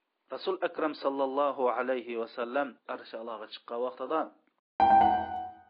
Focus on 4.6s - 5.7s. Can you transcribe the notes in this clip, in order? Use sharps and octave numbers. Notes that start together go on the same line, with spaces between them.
G5
G5
F#5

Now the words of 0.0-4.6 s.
Rasul akram sallallohu alayhi vasallam arsh alog'a chiqqan vaqtida